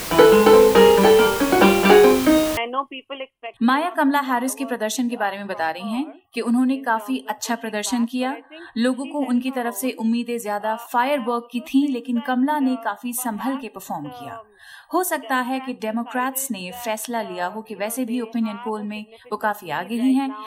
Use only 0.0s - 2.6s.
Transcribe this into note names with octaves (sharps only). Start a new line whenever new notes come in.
E3
A4 B4
G#3
A4 B4
C4
G3 G#4 A#4
G3
G4 A4
A#3
C#4
F#4
G3 F4 G4
G3 G4
F#4 G#4
C4
D#4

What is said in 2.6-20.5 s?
माया कमला हैरिस के प्रदर्शन के बारे में बता रही हैं कि उन्होंने काफ़ी अच्छा प्रदर्शन किया। लोगों को उनकी तरफ़ से उम्मीदें ज़्यादा फायर वर्क की थी, लेकिन कमला ने काफ़ी संभल के परफॉर्म किया। हो सकता है कि डेमोक्रेट्स ने फैसला लिया हो कि वैसे भी ओपिनियन पोल में वो काफ़ी आगे ही हैं